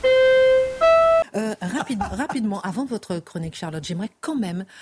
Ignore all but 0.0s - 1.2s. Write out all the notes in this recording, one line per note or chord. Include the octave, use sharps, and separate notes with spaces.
C5
E5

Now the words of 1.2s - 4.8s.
rapidement, avant votre chronique, Charlotte, j'aimerais quand même